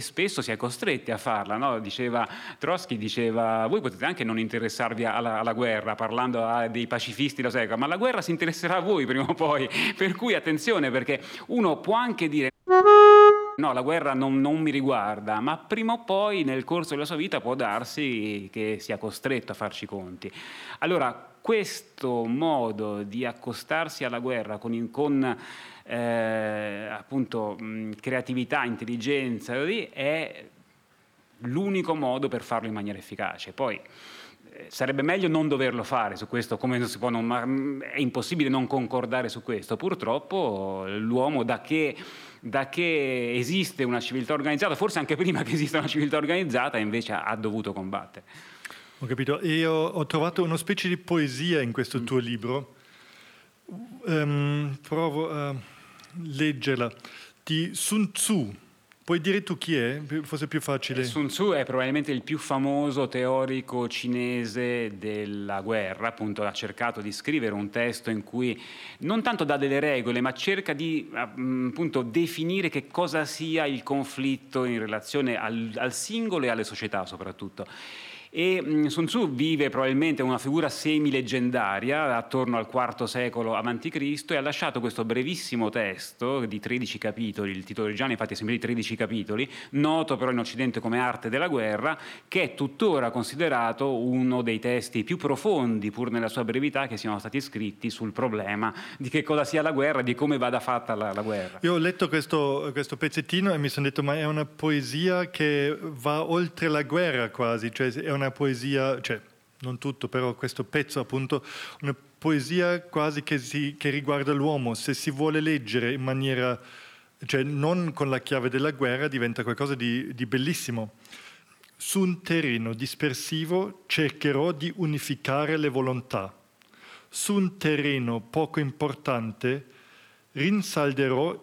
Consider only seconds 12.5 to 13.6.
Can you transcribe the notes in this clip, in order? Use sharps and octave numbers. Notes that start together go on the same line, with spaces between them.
F#4
G#4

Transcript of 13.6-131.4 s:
no, la guerra non, non mi riguarda, ma prima o poi nel corso della sua vita può darsi che sia costretto a farci conti. Allora, questo modo di accostarsi alla guerra con, con eh, appunto, creatività, intelligenza, è l'unico modo per farlo in maniera efficace. Poi eh, sarebbe meglio non doverlo fare su questo, come si può, non, è impossibile non concordare su questo. Purtroppo l'uomo da che da che esiste una civiltà organizzata, forse anche prima che esista una civiltà organizzata, invece ha dovuto combattere. Ho capito. E ho, ho, trovato una specie di poesia in questo mm. tuo libro. Um, provo a leggerla. Di Sun Tzu. Puoi dire tu chi è? Forse è più facile. Sun Tzu è probabilmente il più famoso teorico cinese della guerra, appunto ha cercato di scrivere un testo in cui non tanto dà delle regole, ma cerca di appunto definire che cosa sia il conflitto in relazione al, al singolo e alle società soprattutto. E mm, Sun Tzu vive probabilmente una figura semi-leggendaria attorno al IV secolo a.C. e ha lasciato questo brevissimo testo di 13 capitoli, il titolo originale infatti è sempre di 13 capitoli, noto però in Occidente come Arte della guerra, che è tuttora considerato uno dei testi più profondi, pur nella sua brevità, che siano stati scritti sul problema di che cosa sia la guerra, di come vada fatta la, la guerra. Io ho letto questo, questo pezzettino e mi sono detto ma è una poesia che va oltre la guerra quasi, cioè è una poesia, cioè non tutto, però questo pezzo appunto, una poesia quasi che, si, che riguarda l'uomo, se si vuole leggere in maniera, cioè non con la chiave della guerra, diventa qualcosa di, di bellissimo. Su un terreno dispersivo cercherò di unificare le volontà. Su un terreno poco importante rinsalderò